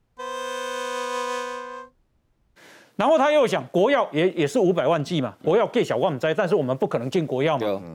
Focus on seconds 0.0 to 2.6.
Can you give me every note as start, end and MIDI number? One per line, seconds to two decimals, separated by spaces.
0.20 1.83 59
0.20 1.83 72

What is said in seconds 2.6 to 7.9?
然后他又想国药也也是五百万剂嘛，国药给小万灾，但是我们不可能进国药嘛。